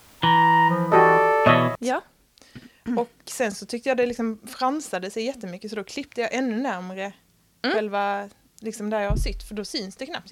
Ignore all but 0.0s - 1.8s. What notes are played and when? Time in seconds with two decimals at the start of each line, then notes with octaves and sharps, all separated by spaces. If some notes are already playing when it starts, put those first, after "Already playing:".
0.23 E3 A#5
0.69 F3
0.92 F#4 G4 A4 D5 D#5
1.46 B2 E3 C#5 D#5 E5